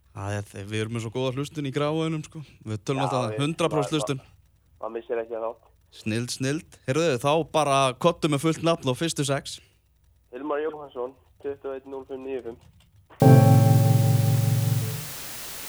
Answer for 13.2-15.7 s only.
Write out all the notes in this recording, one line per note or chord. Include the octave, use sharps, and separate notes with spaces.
A2 C3 D#3 A4 C#5 G5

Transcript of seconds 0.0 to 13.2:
Það er, við erum með svo góða hlustun í grafavóginum sko. Við tölum alltaf við- 100% hlustun Maður missir ekki að þátt. Snild, snild. Herruðu, þá bara kottum með fullt nafn á fyrstu sex. Hilmar Jóhansson, 210595.